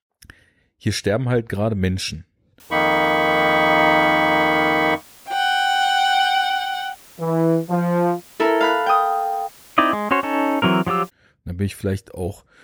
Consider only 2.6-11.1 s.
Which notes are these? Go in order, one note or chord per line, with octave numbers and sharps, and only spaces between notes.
F2 D#3 A#3 D#4 B5 C#6
F#5 G5
E3
F3
E4 A4 A#4
F5 B5 F#6
G5 D#6
C4 D#4 E4 D5 D#5
G#3
C#4 F#4 C5 C#5
C#4 D#4 A4
E3 F#3 C4 A#4
F3 F#3 F4 G4 E6